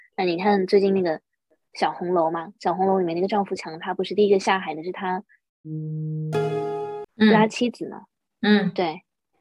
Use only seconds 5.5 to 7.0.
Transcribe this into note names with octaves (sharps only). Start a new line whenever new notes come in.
D#3
G#4 F5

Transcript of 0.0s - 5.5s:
那你看最近那个。小红楼嘛，小红楼里面那个赵富强，他不是第一个下海的，是他